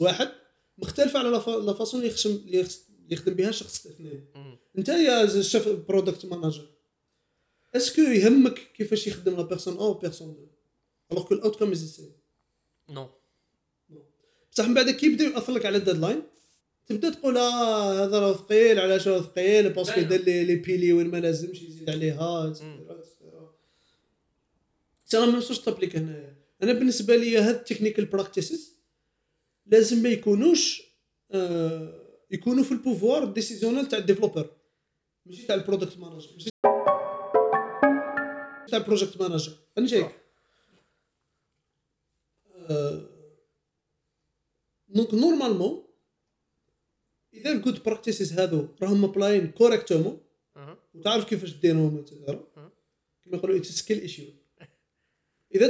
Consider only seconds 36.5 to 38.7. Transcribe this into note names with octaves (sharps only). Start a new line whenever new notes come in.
G#4 C#5 D#5 G5 A5 B5
D5 G5 C#6
A4 C5 F5 B5
G5 C#6 A6
C#4 D5 G#5 D#6 G#6 C#7
F6 A6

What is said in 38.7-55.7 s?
تاع ال project manager فهمت جايك donc normalement اذا ال good practices هادو راهم applied correctement. وتعرف كيفاش ديرهم أه. كيما يقولوا it's skill issue اذا